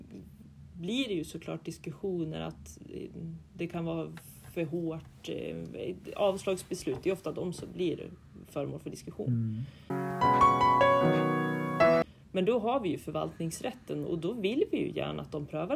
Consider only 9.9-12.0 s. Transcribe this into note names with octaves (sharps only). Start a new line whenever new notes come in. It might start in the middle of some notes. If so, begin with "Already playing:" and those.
Already playing: C#3 F#3 C#4
B2 G#3 C#4 B5
C#6
B5
C#5
D#3 F#3 B3
E3 B3 E5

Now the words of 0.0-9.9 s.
blir det ju såklart diskussioner att eh, det kan vara för hårt. eh, Avslagsbeslut, det är ofta de som blir föremål för diskussion. Mm.